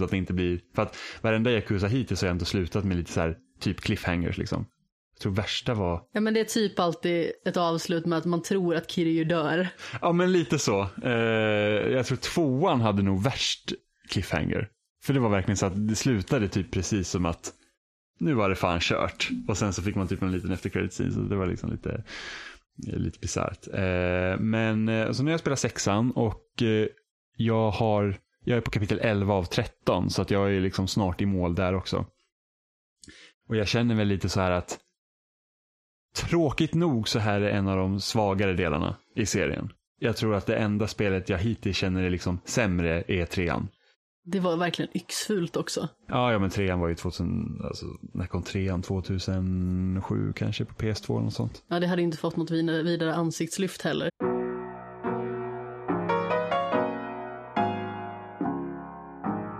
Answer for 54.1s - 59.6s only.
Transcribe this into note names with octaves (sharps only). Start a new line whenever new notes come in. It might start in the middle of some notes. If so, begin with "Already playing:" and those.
B1 B2 F#3 B3
B1 B2 A#3
A#1 G#2 F3 G#3
A#4 C#5
B4 D#5
C#5 F5
B1 B2 A#3 C#4 B4 D#5
G#1 G#2 F#3 B3 F5 G#5
C#2 C#3 F3
A#1 G#2 D#3 G#3